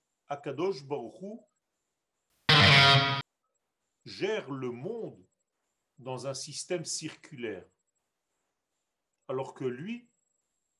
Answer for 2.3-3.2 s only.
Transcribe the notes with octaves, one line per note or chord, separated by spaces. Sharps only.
D#3
D3
G2
D#3
C#3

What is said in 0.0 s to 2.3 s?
Akadosh Baruch